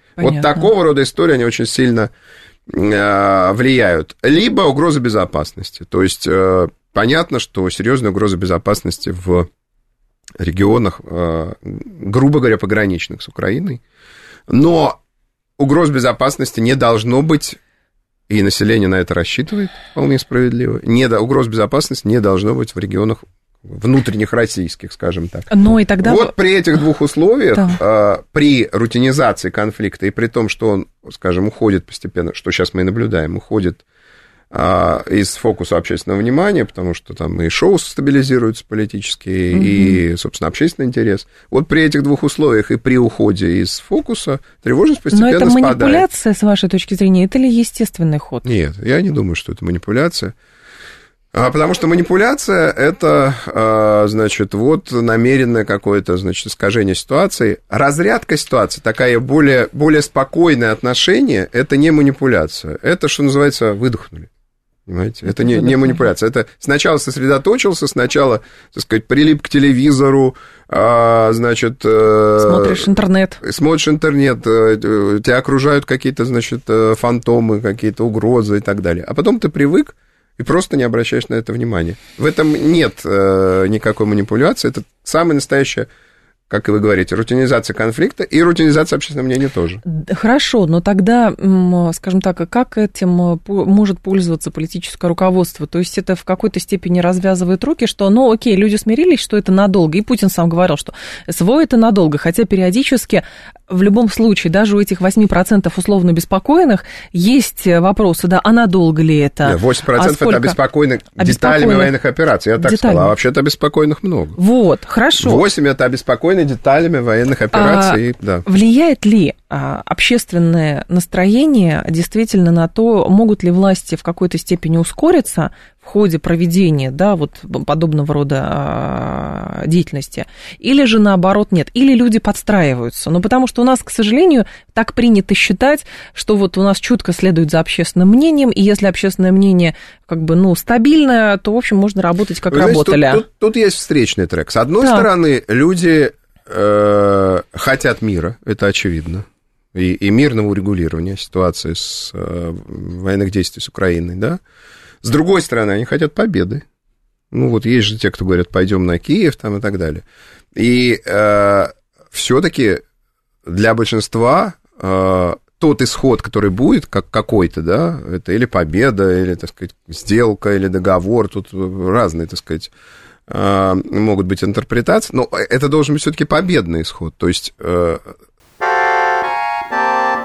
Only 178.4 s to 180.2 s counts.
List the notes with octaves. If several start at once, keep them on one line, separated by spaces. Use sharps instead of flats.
F#4 G4 A4 C5 D5 F5
F5 G#5 A#5 C#6
A#3 C4 G4 D5 A5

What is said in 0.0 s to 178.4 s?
Вот Понятно. такого рода истории, они очень сильно э, влияют. Либо угроза безопасности. То есть э, понятно, что серьезная угроза безопасности в регионах, э, грубо говоря, пограничных с Украиной. Но угроз безопасности не должно быть, и население на это рассчитывает вполне справедливо, не, угроз безопасности не должно быть в регионах внутренних российских, скажем так. Ну и тогда... Вот при этих двух условиях, Да. э, при рутинизации конфликта и при том, что он, скажем, уходит постепенно, что сейчас мы и наблюдаем, уходит а, из фокуса общественного внимания, потому что там и шоу стабилизируются политически, и, собственно, общественный интерес. Вот при этих двух условиях и при уходе из фокуса тревожность Но постепенно это спадает. манипуляция, с вашей точки зрения, это ли естественный ход? Нет, я не думаю, что это манипуляция. А, Потому что манипуляция это, а, значит, вот намеренное какое-то, значит, искажение ситуации. Разрядка ситуации, такая более, более спокойное отношение, это не манипуляция. Это, что называется, выдохнули. Понимаете? Это не, не манипуляция. Это сначала сосредоточился, сначала, так сказать, прилип к телевизору, а, значит... э, Смотришь интернет. смотришь интернет, э, тебя окружают какие-то, значит, э, фантомы, какие-то угрозы и так далее. А потом ты привык и просто не обращаешь на это внимания. В этом нет э, никакой манипуляции. Это самая настоящая как и вы говорите, рутинизация конфликта и рутинизация общественного мнения тоже. Хорошо, но тогда, скажем так, как этим может пользоваться политическое руководство? То есть это в какой-то степени развязывает руки, что, ну, окей, люди смирились, что это надолго, и Путин сам говорил, что СВО это надолго, хотя периодически в любом случае, даже у этих 8% условно беспокойных есть вопросы, да, а надолго ли это? 8% а это обеспокоены деталями военных операций, я так деталями. сказал, а вообще-то обеспокоенных много. Вот, хорошо. 8 это обеспокоены деталями военных операций, а, да. Влияет ли а, общественное настроение действительно на то, могут ли власти в какой-то степени ускориться в ходе проведения, да, вот подобного рода а, деятельности, или же наоборот нет, или люди подстраиваются. Ну, потому что у нас, к сожалению, так принято считать, что вот у нас чутко следует за общественным мнением, и если общественное мнение как бы, ну, стабильное, то, в общем, можно работать как Вы работали. Знаете, тут, тут, тут есть встречный трек. С одной так. стороны, люди э, хотят мира, это очевидно и, и мирного урегулирования ситуации с э, военных действий с Украиной, да. С другой стороны, они хотят победы. Ну, вот есть же те, кто говорят, пойдем на Киев там и так далее. И э, все-таки для большинства э, тот исход, который будет, как какой-то, да, это или победа, или, так сказать, сделка, или договор, тут разные, так сказать, э, могут быть интерпретации, но это должен быть все-таки победный исход. То есть э,